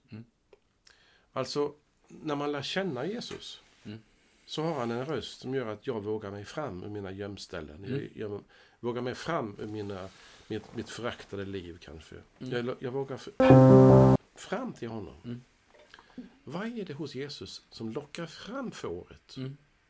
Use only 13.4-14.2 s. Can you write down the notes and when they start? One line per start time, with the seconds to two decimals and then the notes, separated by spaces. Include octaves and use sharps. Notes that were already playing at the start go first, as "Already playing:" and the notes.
Already playing: C4
13.50 C3
13.70 G3
13.90 C2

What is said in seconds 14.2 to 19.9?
fram till honom. Mm. Vad är det hos Jesus som lockar fram fåret? Mm.